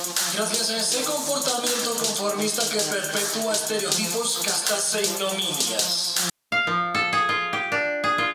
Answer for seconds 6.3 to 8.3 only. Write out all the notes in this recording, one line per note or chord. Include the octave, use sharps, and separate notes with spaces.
F5
F3
A4
G#4
F4
G4
D4
G#4
F4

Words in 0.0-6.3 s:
Gracias a ese comportamiento conformista que perpetúa estereotipos, castas e ignominias.